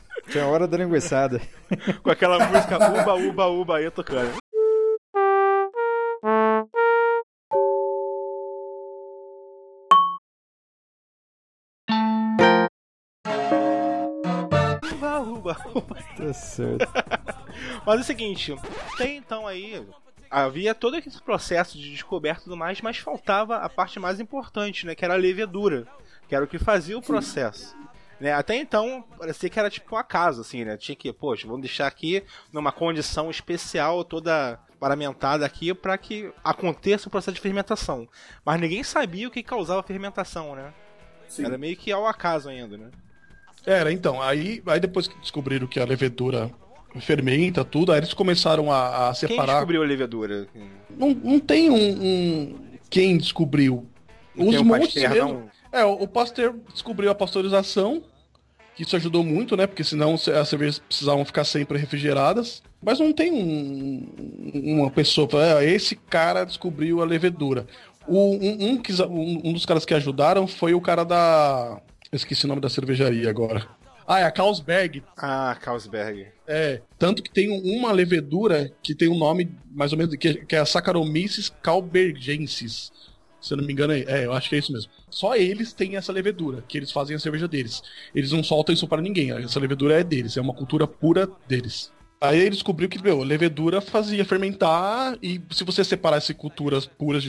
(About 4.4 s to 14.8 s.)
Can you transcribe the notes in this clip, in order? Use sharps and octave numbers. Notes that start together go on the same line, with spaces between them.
A4
G4
A#4
A3
A#4
G4 C#5 A5
C#6
A3 A5
F3 A#4 G5
C3 G#3
D#4 C#5
F3 B3
F#2 D3 A3 D4 A4 D5